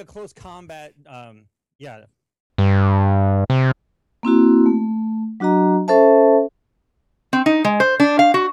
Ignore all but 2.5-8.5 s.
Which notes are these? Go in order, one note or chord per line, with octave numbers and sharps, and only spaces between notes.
G2
C3
A#3 C4 E4 F#4
A3
F#3 D4 F#4 D#5 A#5
C#4 A4 C5 E5 A5
C4
D#4
G#3
C5
D4
F5
F#4